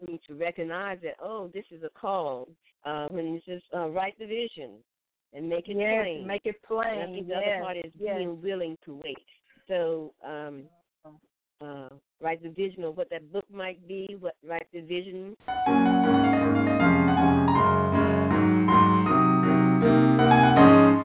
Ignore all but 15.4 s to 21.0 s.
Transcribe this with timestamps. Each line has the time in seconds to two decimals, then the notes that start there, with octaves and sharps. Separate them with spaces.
15.48 F#5
15.66 A#2 F#3 A#3 C#4 G#5
15.86 F#5
16.04 G#2 D#3 A#3 C#4 F#5
16.14 F#5
16.24 F5
16.33 D#5
16.41 G#2 D#3 A#3 C#4
16.55 F5
16.67 D#5
16.80 F2 C3 F3 G#3 C#4 F5
17.08 F#5
17.17 F2 C3 F3 G#3 C#4 G#5
17.48 A#5
17.55 F#2 C#3 G#3 C#4 C6
17.92 F#2 C#3 G#3 C#4
18.30 G#2 D#3 F#3
18.68 G#2 D#3 F#3 C6
19.06 C3 D#3 F#3 D#6
19.43 C3 D#3 F#3
19.81 C3 D#3 A#3
20.19 C3 D#3 A#3 F#5
20.31 G#5
20.43 F#5
20.56 G#2 F3 G#3 C#4 D#5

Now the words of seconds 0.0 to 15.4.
me to recognize that oh this is a call uh, when it says uh, write the vision and make it yes, plain. Make it plain. And I think the yes. other part is yes. being willing to wait. So um, uh, write the vision of what that book might be. What write the vision